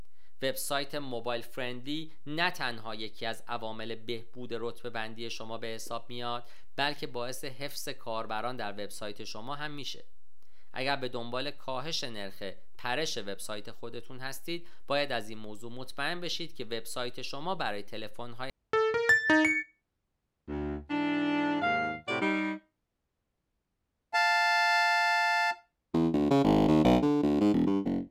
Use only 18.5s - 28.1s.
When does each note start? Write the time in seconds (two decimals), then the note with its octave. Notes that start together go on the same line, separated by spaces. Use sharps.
18.73 A4
18.94 A#4
19.09 A6
19.30 D#4
19.45 C#7
20.48 D2
20.91 G#2 E3 D4
21.61 D#2 G#2 F5
22.08 A2 C3 F#4 G4 D5
22.20 G3 D#4
24.14 F5 A5
25.94 E2
26.13 D2
26.31 C#3
26.44 G#1
26.68 D#2
26.84 B1
27.03 D3
27.23 D2
27.40 G#2
27.53 E1
27.66 G2
27.85 F#1